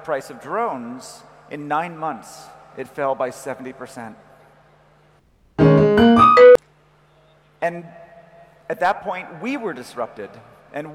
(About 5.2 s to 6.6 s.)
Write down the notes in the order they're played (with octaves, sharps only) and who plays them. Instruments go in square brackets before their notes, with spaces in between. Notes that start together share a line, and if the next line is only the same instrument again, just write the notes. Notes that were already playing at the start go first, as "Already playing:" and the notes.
[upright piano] D#3 G#3 C#4
G#3
A#3 F#6
D6 D#6
[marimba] B4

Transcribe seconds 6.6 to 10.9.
And at that point, we were disrupted, and